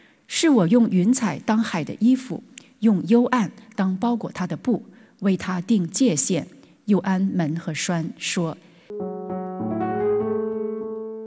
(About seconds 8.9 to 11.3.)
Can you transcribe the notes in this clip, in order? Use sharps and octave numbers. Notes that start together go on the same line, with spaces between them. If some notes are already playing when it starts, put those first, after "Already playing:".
Already playing: G#3
F#3
F#3
A2
E4
F#4
G#3
G#4
G#3 A3
G#3
A3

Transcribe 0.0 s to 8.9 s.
是我用云彩当海的衣服，用幽暗当包裹它的布，为它定界限。又安门和栓，说